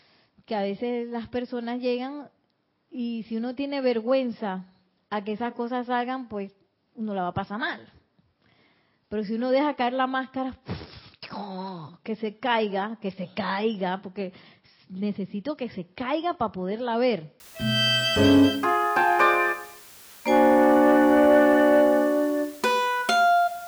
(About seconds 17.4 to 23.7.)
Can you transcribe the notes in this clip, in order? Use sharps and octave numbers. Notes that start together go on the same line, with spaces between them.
B2 A3 E5 G6
G2 D3 F3 G#3 B3 C#4
F4 G#4
F4 G#4 G5 A5
G#3 C5 D5
A#3 D4 F#4 C5 D5 G#5
B4
F5